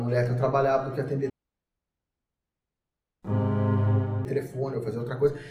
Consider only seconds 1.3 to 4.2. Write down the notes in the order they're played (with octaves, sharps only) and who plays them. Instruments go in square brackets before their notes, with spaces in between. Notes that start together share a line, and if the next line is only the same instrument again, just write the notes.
[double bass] G#2 C3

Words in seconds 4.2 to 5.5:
telefone ou fazer outra coisa.